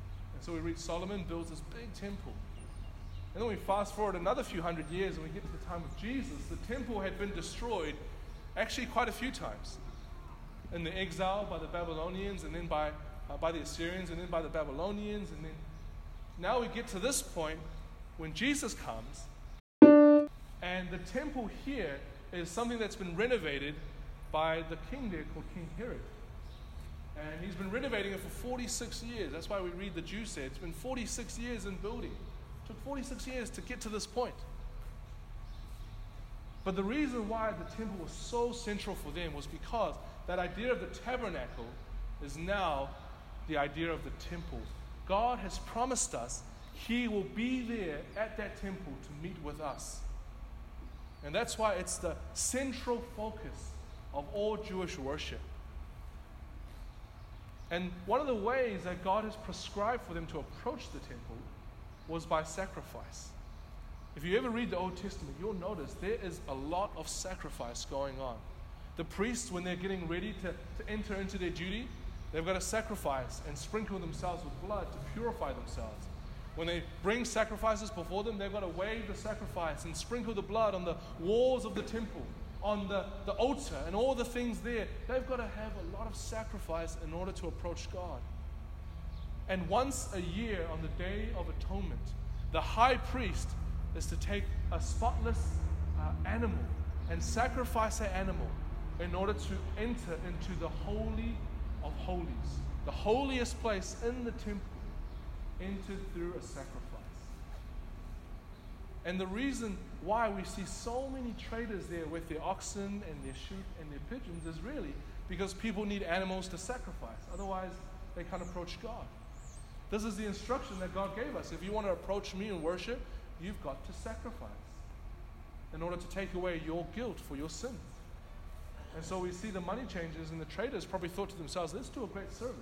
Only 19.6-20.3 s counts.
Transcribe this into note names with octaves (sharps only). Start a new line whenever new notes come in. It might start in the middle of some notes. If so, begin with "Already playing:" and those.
D4